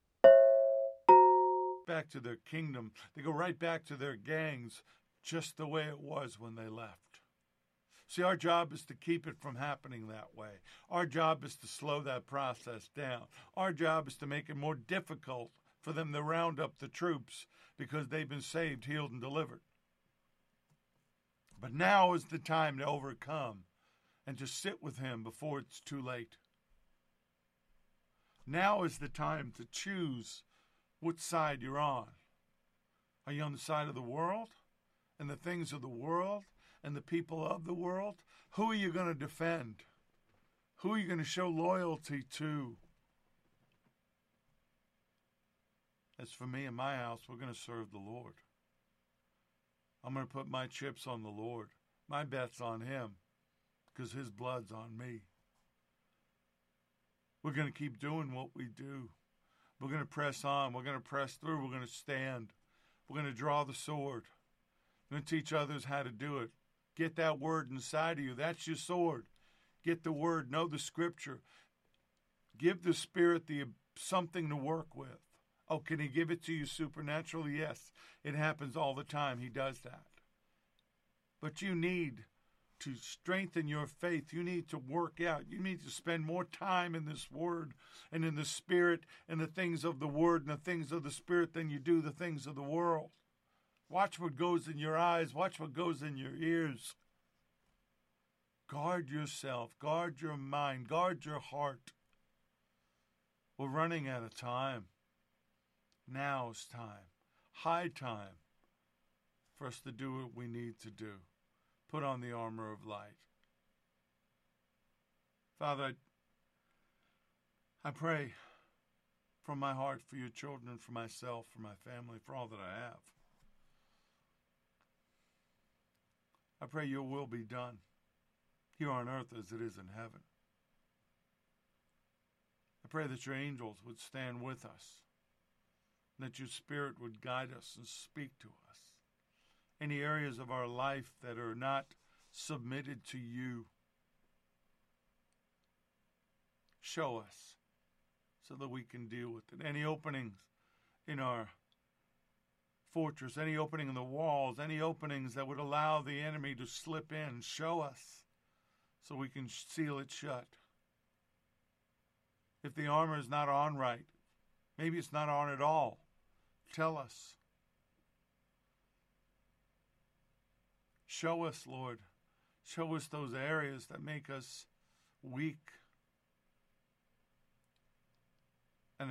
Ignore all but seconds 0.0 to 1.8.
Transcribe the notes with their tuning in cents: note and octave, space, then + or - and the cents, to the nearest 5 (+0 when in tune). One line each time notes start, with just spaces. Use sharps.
C#5 -40 E5 +0
F#4 +0 C5 +0 A#5 +0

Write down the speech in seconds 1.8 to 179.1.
back to their kingdom. They go right back to their gangs, just the way it was when they left. See, our job is to keep it from happening that way. Our job is to slow that process down. Our job is to make it more difficult for them to round up the troops because they've been saved, healed, and delivered. But now is the time to overcome and to sit with Him before it's too late. Now is the time to choose which side you're on. Are you on the side of the world and the things of the world? and the people of the world? Who are you going to defend? Who are you going to show loyalty to? As for me and my house, we're going to serve the Lord. I'm going to put my chips on the Lord. My bet's on Him because His blood's on me. We're going to keep doing what we do. We're going to press on. We're going to press through. We're going to stand. We're going to draw the sword. We're going to teach others how to do it. Get that word inside of you. That's your sword. Get the word, know the scripture. Give the Spirit the something to work with. Oh, can He give it to you supernaturally? Yes, it happens all the time. He does that. But you need to strengthen your faith. You need to work out. You need to spend more time in this Word and in the Spirit and the things of the Word and the things of the Spirit than you do the things of the world. Watch what goes in your eyes. Watch what goes in your ears. Guard yourself. Guard your mind. Guard your heart. We're running out of time. Now's time. High time for us to do what we need to do. Put on the armor of light. Father, I pray from my heart for your children, for myself, for my family, for all that I have. I pray your will be done here on earth as it is in heaven. I pray that your angels would stand with us, that your spirit would guide us and speak to us. Any areas of our life that are not submitted to you, show us so that we can deal with it. Any openings in our fortress, any opening in the walls, any openings that would allow the enemy to slip in, show us so we can seal it shut. If the armor is not on right, maybe it's not on at all, tell us. Show us, Lord. Show us those areas that make us weak and